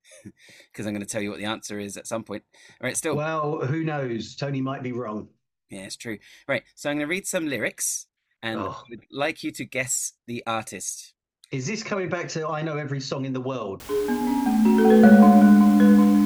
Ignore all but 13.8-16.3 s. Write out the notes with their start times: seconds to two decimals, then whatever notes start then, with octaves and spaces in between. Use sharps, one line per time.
13.89 D4 G#4
14.08 B3
14.27 C#4
14.46 A3
14.65 C#4 F#4
14.78 A4
14.85 A3
14.90 B4
15.03 G#3 C#5
15.22 D4
15.42 G#3
15.61 D4
15.80 G#3 B4
15.99 D4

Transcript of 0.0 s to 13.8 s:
because I'm going to tell you what the answer is at some point. All right, still. Well, who knows? Tony might be wrong. Yeah, it's true. Right, so I'm going to read some lyrics, and oh. I'd like you to guess the artist. Is this coming back to I know every song in the world?